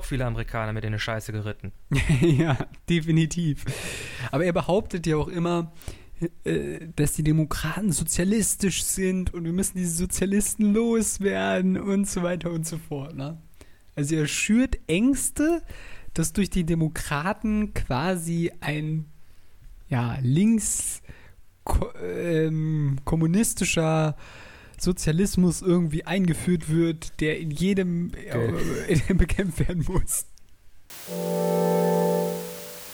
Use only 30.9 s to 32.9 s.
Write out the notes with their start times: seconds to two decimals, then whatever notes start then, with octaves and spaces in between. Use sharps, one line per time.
31.09 F3 A#3 G4 A4 B4 D5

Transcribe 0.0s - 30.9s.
viele Amerikaner mit in eine Scheiße geritten. ja, definitiv. Aber er behauptet ja auch immer, dass die Demokraten sozialistisch sind und wir müssen diese Sozialisten loswerden und so weiter und so fort. Ne? Also er schürt Ängste, dass durch die Demokraten quasi ein ja, links ko ähm, kommunistischer Sozialismus irgendwie eingeführt wird, der in jedem äh, bekämpft werden muss.